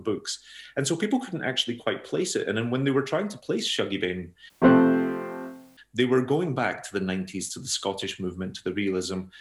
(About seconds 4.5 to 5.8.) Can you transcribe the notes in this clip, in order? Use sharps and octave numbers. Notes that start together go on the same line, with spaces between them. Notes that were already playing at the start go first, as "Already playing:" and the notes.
C3 F3 A3 C4 C5 F#6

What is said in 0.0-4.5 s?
books. And so people couldn't actually quite place it. And then when they were trying to place Shuggie Bain,